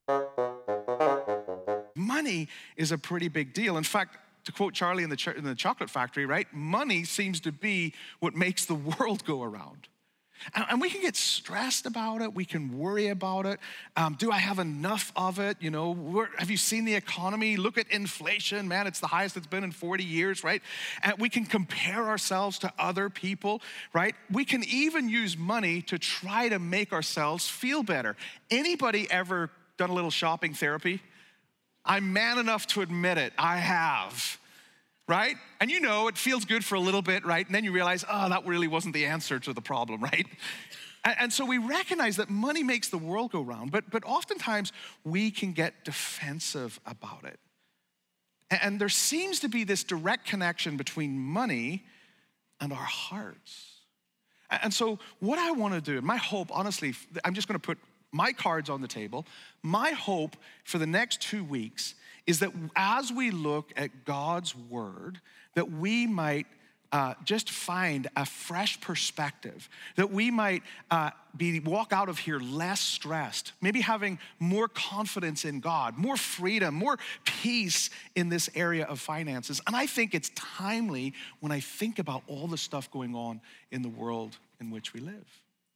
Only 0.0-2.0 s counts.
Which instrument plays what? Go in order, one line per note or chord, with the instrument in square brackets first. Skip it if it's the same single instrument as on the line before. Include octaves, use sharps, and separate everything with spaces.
[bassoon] C#3
B2
G#2
B2
D#3
C#3
G#2
F#2
G#2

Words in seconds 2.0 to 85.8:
Money is a pretty big deal. In fact, to quote Charlie in the, ch- in the chocolate factory, right? Money seems to be what makes the world go around. And we can get stressed about it. We can worry about it. Um, do I have enough of it? You know, where, have you seen the economy? Look at inflation, man. It's the highest it's been in 40 years, right? And we can compare ourselves to other people, right? We can even use money to try to make ourselves feel better. Anybody ever done a little shopping therapy? I'm man enough to admit it. I have right? And you know, it feels good for a little bit, right? And then you realize, oh, that really wasn't the answer to the problem, right? And, so we recognize that money makes the world go round, but, but oftentimes we can get defensive about it. And, there seems to be this direct connection between money and our hearts. And so, what I want to do, my hope, honestly, I'm just going to put my cards on the table. My hope for the next two weeks is that as we look at God's word, that we might uh, just find a fresh perspective, that we might uh, be walk out of here less stressed, maybe having more confidence in God, more freedom, more peace in this area of finances. And I think it's timely when I think about all the stuff going on in the world in which we live.